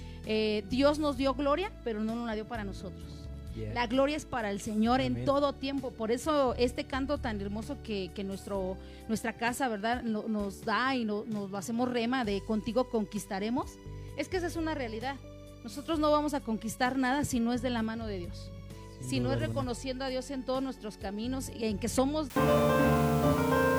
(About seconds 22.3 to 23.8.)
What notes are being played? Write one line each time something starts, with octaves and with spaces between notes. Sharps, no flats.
D#2 D3 C5
D5
D5
C5
D#2 D3
F2 D3 D5
A#4
C5